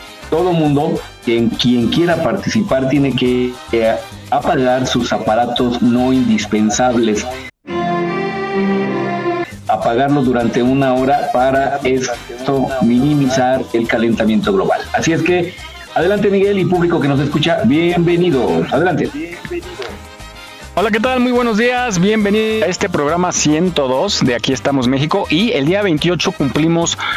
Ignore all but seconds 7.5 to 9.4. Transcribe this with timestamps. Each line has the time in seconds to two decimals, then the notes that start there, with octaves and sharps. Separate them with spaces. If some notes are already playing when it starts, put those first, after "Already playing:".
7.67 F2 D3 A3 F4
8.08 G4
8.51 C3 D#3 G3
8.92 F4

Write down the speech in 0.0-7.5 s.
todo mundo, quien, quien quiera participar, tiene que eh, apagar sus aparatos no indispensables,